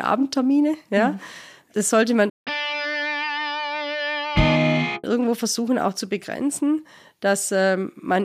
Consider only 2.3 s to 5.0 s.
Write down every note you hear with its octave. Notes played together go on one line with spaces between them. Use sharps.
D4
D#3 B3 D#4 F4 G#4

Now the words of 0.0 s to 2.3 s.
Abendtermine. Ja? Mhm. Das sollte man